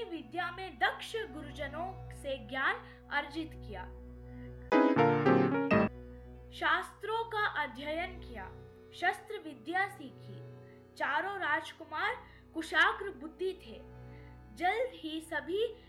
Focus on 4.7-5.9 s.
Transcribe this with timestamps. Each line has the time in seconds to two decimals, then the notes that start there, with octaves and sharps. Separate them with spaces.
4.72 C4 C#4 D#4 E4 G#4 B4
4.96 A#2 D3 A4 A#4 F5
5.25 A#2 D3 F#3 C4 G4 G#4
5.51 C#4 A#4
5.71 G#1 A2 G3 A3 D#5 E7